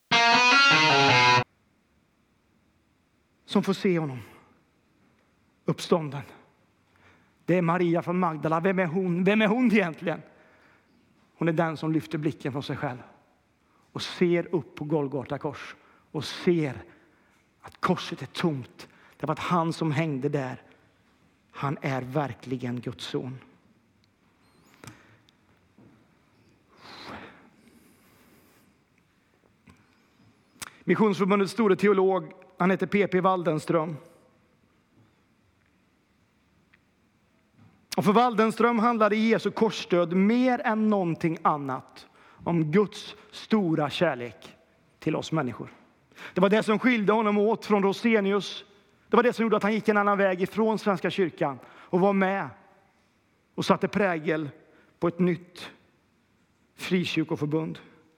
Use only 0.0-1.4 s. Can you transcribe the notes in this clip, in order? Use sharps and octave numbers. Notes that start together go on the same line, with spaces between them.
A#3
B3
C#4
D#3
C#3
B2